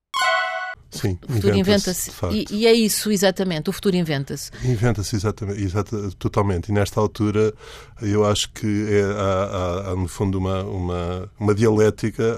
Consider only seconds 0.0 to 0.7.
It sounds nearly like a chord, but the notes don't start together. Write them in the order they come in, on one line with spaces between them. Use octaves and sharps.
C#6 C6 F#6 F#5 E5